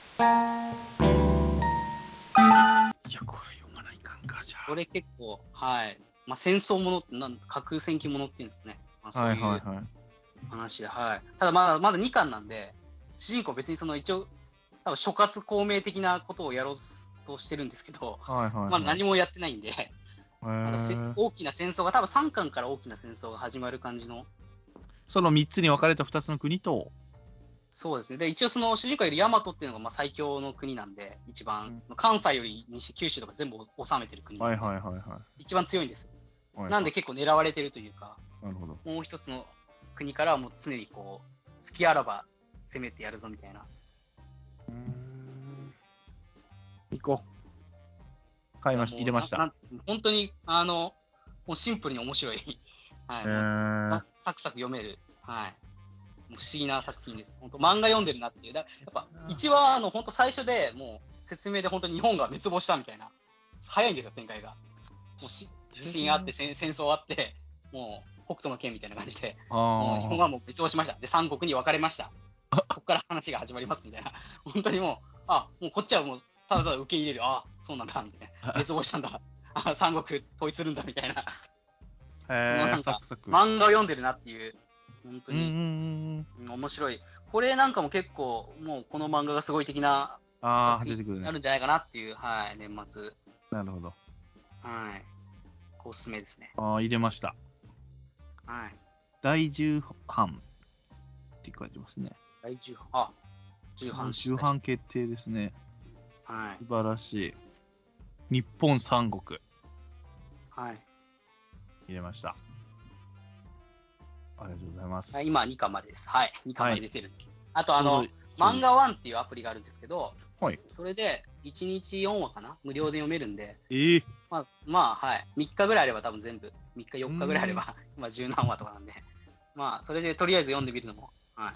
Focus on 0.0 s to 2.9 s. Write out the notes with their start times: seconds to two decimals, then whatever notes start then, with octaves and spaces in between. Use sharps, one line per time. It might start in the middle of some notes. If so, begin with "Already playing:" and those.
0.19 A#3 G#5 A#5
1.00 D2 E3 G3
1.62 A#5
2.35 A3 G5 D#6
2.51 A5 F#6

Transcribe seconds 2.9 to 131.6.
いや、これ読まないかんか、じゃあ。これ結構、はい。まあ戦争もの、なん架空戦記ものっていうんですね。まあ、そうはいいはいうはい。話で、はい。ただまだ、まだ2巻なんで、主人公別にその一応、多分諸葛孔明的なことをやろうとしてるんですけど、はいはい、はい。まだ何もやってないんで、大きな戦争が、多分3巻から大きな戦争が始まる感じの、その3つに分かれた2つの国と、そうですね。で、一応その主人公より大和っていうのがまあ最強の国なんで、一番、関西より西、九州とか全部治めてる国はいはいはいは一番強いんです。なんで結構狙われてるというか、なるほど。もう一つの国からはもう常にこう、隙あらば攻めてやるぞみたいな。うーん行こう。買いました。入れました。本当に、あの、もうシンプルに面白い。はい。ササクサク読める。はい。不思議な作品です。本当漫画読んでるなっていう。だやっぱ、1話の本当最初でもう説明で本当に日本が滅亡したみたいな。早いんですよ、展開が。もうし地震あって戦戦争あって、もう北斗の剣みたいな感じで、あもう日本ーはもう滅亡しました。で、三国に分かれました。ここから話が始まりますみたいな。本当にもう、あ、もうこっちはもうただただ受け入れる。あ、そうなんだ、みたいな。滅亡したんだ。あ、三国統一するんだ、みたいな。へそのなんか漫画を読んでるなっていう、本当に、面白い。これなんかも結構、もうこの漫画がすごい的なあ出てくるねるんじゃないかなっていう、はい、年末。なるほどはい。おすすめですね。ああ入れましたはい。第10版 って書いてますね第10版。あ、10版。10版決定ですね はい。素晴らしい日本三国はい。入れました ありがとうございますはい今2巻までです。はい。2巻まで出てるんで。あと、あの 漫画ワンっていうアプリがあるんですけど、はいそれで1日4話かな？無料で読めるんで、ええまあ、まあ、はい。3日ぐらいあれば多分全部、3日4日ぐらいあれば、今 十何話とかなんで、まあ、それでとりあえず読んでみるのも、はい。